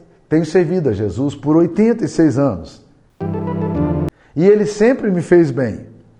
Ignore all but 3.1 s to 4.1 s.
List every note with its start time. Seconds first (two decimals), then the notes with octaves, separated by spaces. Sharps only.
3.21 G2 E3 G4
3.34 A4
3.47 B4
3.62 A4
3.75 E2 D3 F3 D4